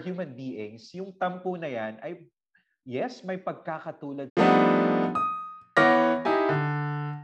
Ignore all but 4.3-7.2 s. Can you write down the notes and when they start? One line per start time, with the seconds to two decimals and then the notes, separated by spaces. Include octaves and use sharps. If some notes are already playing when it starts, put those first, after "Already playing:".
4.37 F3 G3 A3 B3 D4 D#4
5.15 D#6
5.77 E3 B3 C#5 D6 F6 A#6
6.25 D#4 E4 G4 G#5
6.49 D3